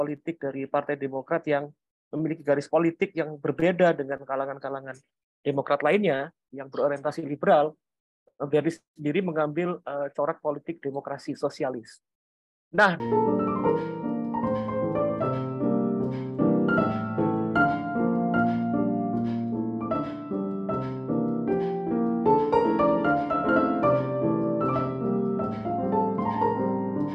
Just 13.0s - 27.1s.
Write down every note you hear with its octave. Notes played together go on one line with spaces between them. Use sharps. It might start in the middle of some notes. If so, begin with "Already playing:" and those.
Already playing: A#2 A#4 A#5
A4 A5
G3 D4
E6
D6
C6
E3 A#4 A#5
A#3 D4
A#5
A2 C5 C6
C5 C6
E3 A3
D5 D6
C3 E5 E6
G3 A#3 D4
C3
E3 G3 A#3 D4
F6
A2 E5 E6
E3 A3 E4
D3 F5 F6
F3 A#3
A#2 F5 F6
G3 D4
A#2
A3 E4
D6
D3 E5 E6
G3 D4
C3 E5 E6
E3 A#3 D4
F3 G4 G5
A#3 E4
D3 A4 A5
A#4 A#5
A3 E4
D5 D6
D3 F5 F6
E5 E6
A3 C4 E4 F6
E5 E6
C3 D5 D6
E3 A3 E4
C3 E6
D6
E5 E6
G3 A#3
A2 E5 E6
F4 F5
G3 C4
A4 A5
A2 C6
A#5
A5
A#4 A#5
G3 C4
D3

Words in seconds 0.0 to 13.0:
politik dari Partai Demokrat yang memiliki garis politik yang berbeda dengan kalangan-kalangan Demokrat lainnya yang berorientasi liberal, dari sendiri mengambil uh, corak politik demokrasi sosialis. Nah,